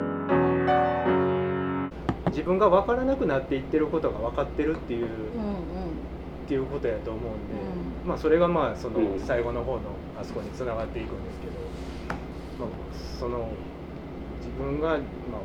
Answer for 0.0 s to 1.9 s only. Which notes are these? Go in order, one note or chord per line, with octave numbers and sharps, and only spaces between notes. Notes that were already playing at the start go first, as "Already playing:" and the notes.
Already playing: F#2 E3 G#3 B3 D4
E2 B2 F#3 C#4
D5 F#5
F#2 C#3 F#3